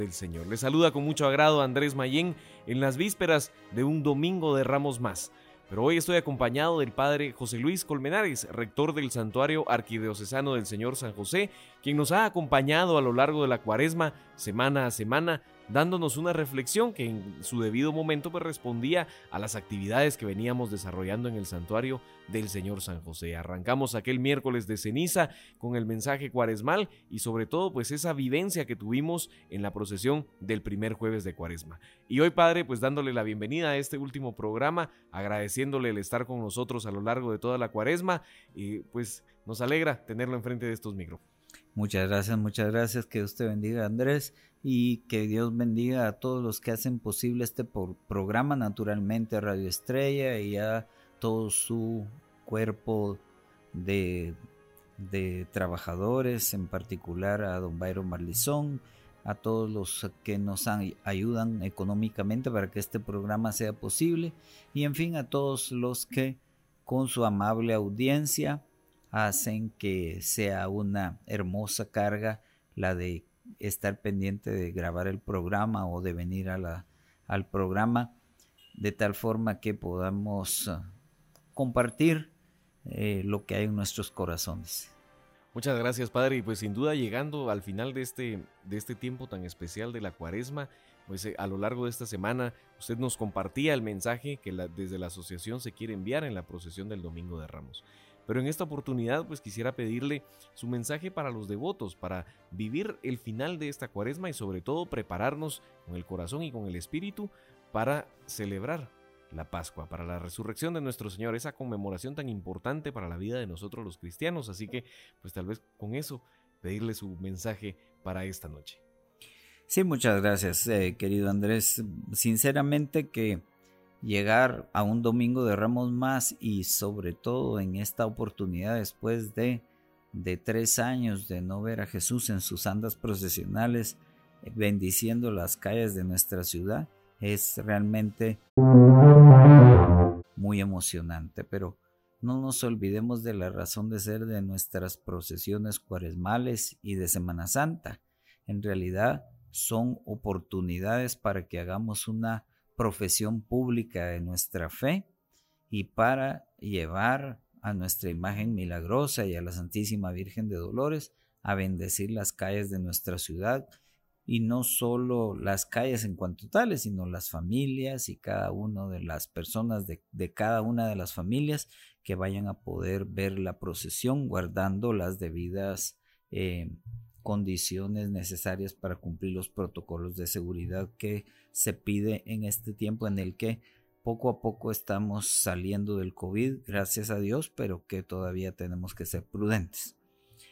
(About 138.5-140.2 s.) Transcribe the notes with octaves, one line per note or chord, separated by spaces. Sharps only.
C3
B2
C3
D3
D3
C3
D3
B2
F2
F2